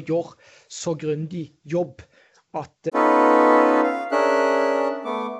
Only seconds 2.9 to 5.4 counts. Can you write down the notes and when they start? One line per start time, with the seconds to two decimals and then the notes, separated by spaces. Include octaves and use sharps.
2.94 B3 C#4 D#4 F4 A4 B4
3.84 F5
4.11 C#4 D4 G#4 A#4 E5 F#6
5.05 A3 B3 D6